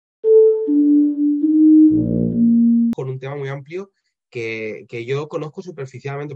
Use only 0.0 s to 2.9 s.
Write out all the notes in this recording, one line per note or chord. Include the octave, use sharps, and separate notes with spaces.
A4
D4
D#4
A#1
A#3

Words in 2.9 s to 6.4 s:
con un tema muy amplio que, que yo conozco superficialmente,